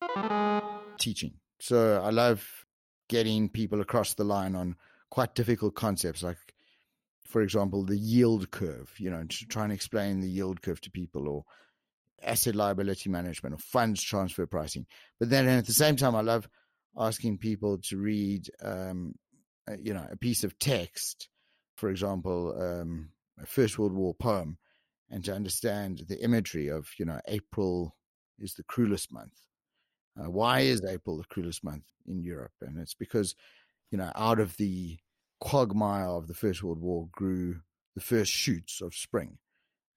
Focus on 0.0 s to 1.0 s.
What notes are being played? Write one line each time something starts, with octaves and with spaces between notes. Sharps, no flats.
F4
B4
G3
A3
G#3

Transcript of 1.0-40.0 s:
teaching, so I love getting people across the line on quite difficult concepts like for example the yield curve you know to try and explain the yield curve to people or asset liability management or funds transfer pricing. But then at the same time i love asking people to read um, you know a piece of text for example um, a first world war poem and to understand the imagery of you know april is the cruelest month uh, why is April the cruelest month in Europe? And it's because, you know, out of the quagmire of the First World War grew the first shoots of spring.